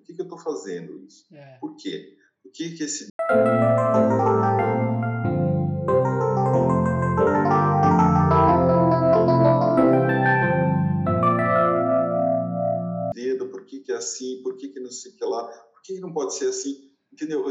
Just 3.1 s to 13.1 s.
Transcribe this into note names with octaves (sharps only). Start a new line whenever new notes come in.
E5
A#2 A3 C4 F5
E5
D5
C5
A2 G3 C4 A4
A#4
G4
A4
G4
A#2 A3 C4 F5
F5
G2 D3 F3 C4
C3 G3 C4 C5
A#4
A4
G4
C5
F2 C3 F3 A3 A#4
C5
C5
C5
G2 D3 G3 A#3 A4
A#4
A4
F4
G4
F2 D3 A3 G4
A#4
A4
G4
E4
F2 C3 F3 C4 F4
E4
E4
C3 F3 A3 F4
E4
D4
F4
C3 E3 G3 C4 E5
G5
A5
G5
G2 D3 F3 C4
A#2 F3 C4 E5
D5
E5
F5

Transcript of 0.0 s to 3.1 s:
O que, que eu estou fazendo isso? É. Por quê? Por que, que esse